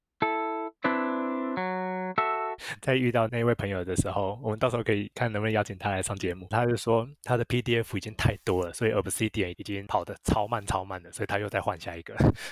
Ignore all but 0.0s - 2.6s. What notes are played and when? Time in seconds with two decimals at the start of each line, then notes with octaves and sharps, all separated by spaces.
0.22 E4 A4
0.84 C4 D4 E4 B4 D5
1.57 F#3
2.18 F#4 A4 E5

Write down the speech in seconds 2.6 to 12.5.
在遇到那位朋友的时候，我们到时候可以看能不能邀请他来上节目。他就说他的 PDF 已经太多了，所以 Obsidian 已经跑得超慢超慢的，所以他又再换下一个。